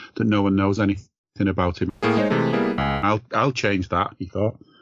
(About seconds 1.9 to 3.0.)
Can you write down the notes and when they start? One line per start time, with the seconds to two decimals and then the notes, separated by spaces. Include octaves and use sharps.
2.03 A2 A#3 G#4
2.17 G#3 D#4 C5 C#5
2.30 C3 E3 G#3 A3
2.53 G3 A#3 B3 E4 G#4
2.78 C#2 G#5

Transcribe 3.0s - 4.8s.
I'll, I'll change that. He thought.